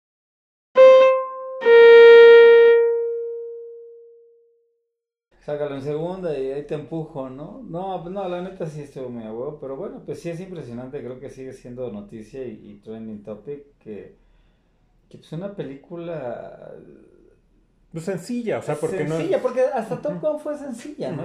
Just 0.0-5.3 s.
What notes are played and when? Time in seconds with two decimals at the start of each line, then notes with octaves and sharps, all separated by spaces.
0.77 C5
1.64 A#4